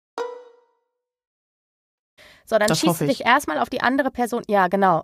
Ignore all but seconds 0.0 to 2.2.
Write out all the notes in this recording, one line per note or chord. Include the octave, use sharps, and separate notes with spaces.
A#4 B4